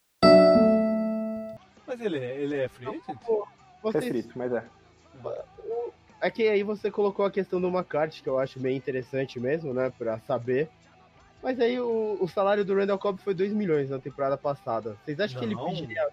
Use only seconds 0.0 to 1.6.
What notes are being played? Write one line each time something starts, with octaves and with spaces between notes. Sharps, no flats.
F#3 D4 E5
A3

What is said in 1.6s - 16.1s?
Mas ele é, ele é free agent? É free, mas é. É que aí você colocou a questão do McCarthy, que eu acho bem interessante mesmo, né, pra saber. Mas aí o, o salário do Randall Cobb foi 2 milhões na temporada passada. Vocês acham não, que ele pediria.